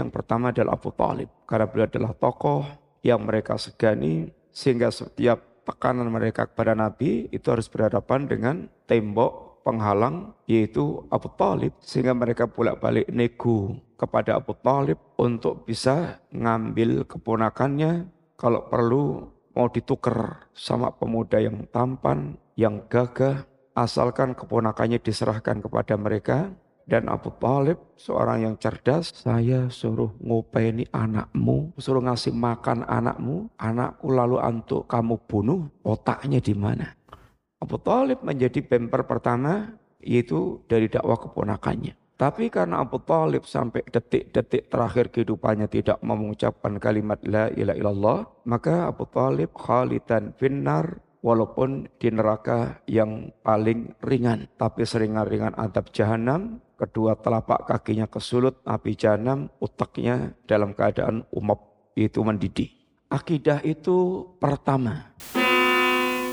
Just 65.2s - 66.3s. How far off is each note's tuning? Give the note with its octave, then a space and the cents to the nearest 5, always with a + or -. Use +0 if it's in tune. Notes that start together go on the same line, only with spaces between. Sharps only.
B3 +40 F#4 -45